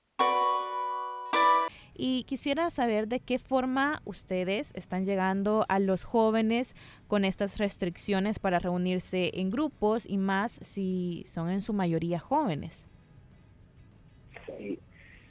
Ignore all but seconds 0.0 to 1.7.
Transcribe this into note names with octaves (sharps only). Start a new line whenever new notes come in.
F#4 B4 D5 C#6
E4 B4 D5 D6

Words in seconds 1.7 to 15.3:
y quisiera saber de qué forma ustedes están llegando a los jóvenes con estas restricciones para reunirse en grupos y más si son en su mayoría jóvenes. Sí.